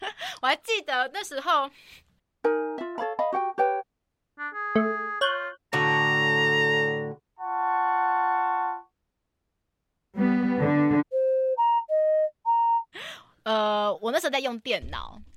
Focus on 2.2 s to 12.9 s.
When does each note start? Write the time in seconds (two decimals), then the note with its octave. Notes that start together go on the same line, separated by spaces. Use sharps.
2.44 D#4 A#4 G#5
2.78 F4 E5
2.98 A4 C#5 F5 B5
3.19 D#5 F5 B5
3.32 F#4 G4 F#5 G5
3.58 G4 B4 C#5 G5
4.39 D4
4.54 G#4
4.75 A3
5.21 F4 C#5 F#6 G6
5.73 A2 D3 F#4 A#5
7.40 F4 F#5 A5 C#6
10.16 G3 B3
10.60 D3
11.12 C5
11.57 A#5
11.89 D#5
12.46 A#5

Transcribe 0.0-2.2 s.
我还记得那时候，